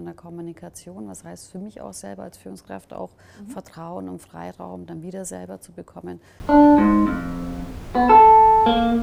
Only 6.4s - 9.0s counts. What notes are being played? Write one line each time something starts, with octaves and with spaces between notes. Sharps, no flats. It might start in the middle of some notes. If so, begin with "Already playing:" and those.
D4
G#2
F2
B3
A4
A#3